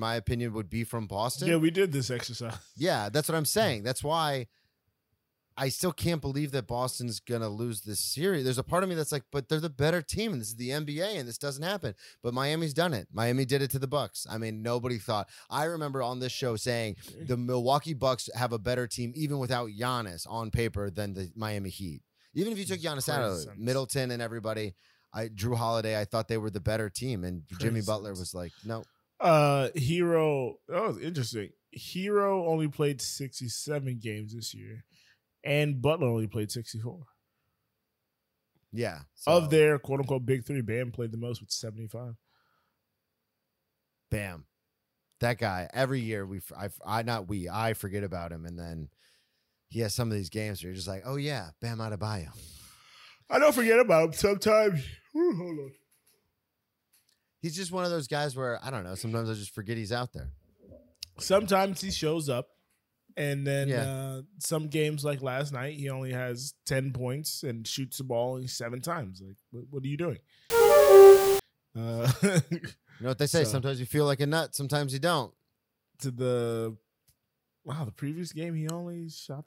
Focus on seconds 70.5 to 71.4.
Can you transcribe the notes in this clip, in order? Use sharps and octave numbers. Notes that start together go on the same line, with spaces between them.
A#4
G#4
D5
C#5
G4